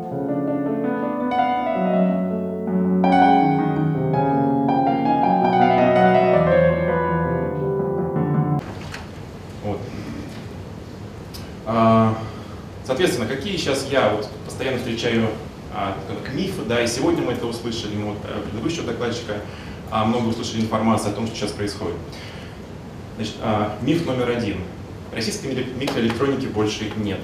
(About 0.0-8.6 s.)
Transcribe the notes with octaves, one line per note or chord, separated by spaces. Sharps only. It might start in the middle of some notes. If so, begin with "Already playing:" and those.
Already playing: F3 A3 F#5
C#3
D4
D4
A3
B3
D4
B3
F#5
B3 F5
D4
E5
F#3
D#5
F#2 E5
F#2
A3
A3
F#2
F#2
C#4 G5
F#5
G#3 G5
D#3
D#3
D#3
C3
C#3 G#5
A#3
A#3
F3 G5
A#3 F5
D#4 G#5
F#3 G5
B2 G5
F#5
B3 F5
E5
B2 D#5
F#3 F#5
F5
F#3 E5
D#5
E2 D5
C5
E2 C#5
F3 C5
F3 B4
E2
C3
D3
G3
F2
F2
D3
D3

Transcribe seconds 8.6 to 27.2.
Вот. А, соответственно, какие сейчас я вот постоянно встречаю а, мифы, да, и сегодня мы это услышали, мы вот э, предыдущего докладчика а, много услышали информации о том, что сейчас происходит. Значит, а, миф номер один– Российской микроэлектроники больше нет.